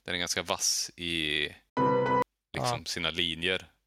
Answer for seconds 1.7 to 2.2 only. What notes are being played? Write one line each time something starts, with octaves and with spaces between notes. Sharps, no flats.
C3 G3 C4 B4 B5
B4 B5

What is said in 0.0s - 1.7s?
Den är ganska vass i